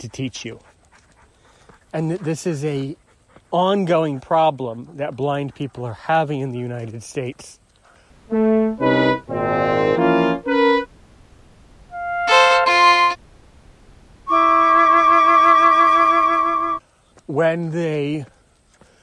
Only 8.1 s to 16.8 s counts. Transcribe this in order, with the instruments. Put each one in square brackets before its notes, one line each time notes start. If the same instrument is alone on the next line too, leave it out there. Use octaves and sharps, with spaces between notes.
[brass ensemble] A3
C2 C3 C#4 D#4 B4
G#1 A#2 C4
E3 F3 A#3 C#4 E4 F4
C#4 A#4 B4
[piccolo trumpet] F5
[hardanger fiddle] A4 C5
[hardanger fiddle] F4 [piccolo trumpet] C6
[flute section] E4 C#6 D6